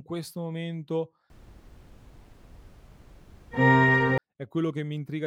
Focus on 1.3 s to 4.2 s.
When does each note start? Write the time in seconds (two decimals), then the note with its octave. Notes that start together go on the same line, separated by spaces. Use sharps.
3.56 C3 A#4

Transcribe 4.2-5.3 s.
è quello che mi intriga